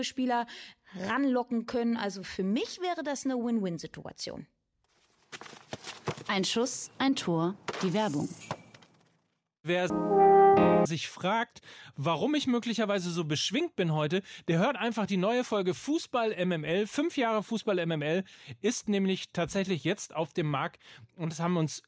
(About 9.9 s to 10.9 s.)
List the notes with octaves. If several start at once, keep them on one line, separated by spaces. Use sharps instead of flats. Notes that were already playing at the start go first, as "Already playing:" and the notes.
Already playing: F3 G#3 D#4
G4
F3 G#3 D#4